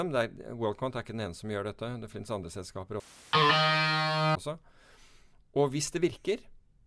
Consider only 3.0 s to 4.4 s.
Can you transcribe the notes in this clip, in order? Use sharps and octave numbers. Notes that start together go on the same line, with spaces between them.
D#3
D3
D#3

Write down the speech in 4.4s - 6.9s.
også. Og hvis det virker,